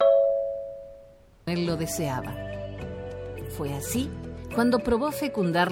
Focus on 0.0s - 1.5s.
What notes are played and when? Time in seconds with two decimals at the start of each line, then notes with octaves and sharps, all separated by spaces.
0.01 C#5 E5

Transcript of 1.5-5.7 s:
él lo deseaba. Fue así cuando probó fecundar